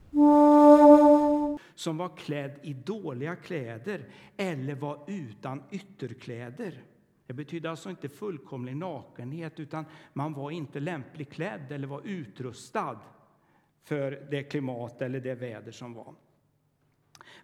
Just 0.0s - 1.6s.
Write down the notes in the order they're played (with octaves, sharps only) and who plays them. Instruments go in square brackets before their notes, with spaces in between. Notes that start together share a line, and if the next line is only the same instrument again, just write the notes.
[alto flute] D4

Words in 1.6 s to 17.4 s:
som var klädd i dåliga kläder eller var utan ytterkläder. Det betyder alltså inte fullkomlig nakenhet, utan man var inte lämpligt klädd eller var utrustad för det klimat eller det väder som var.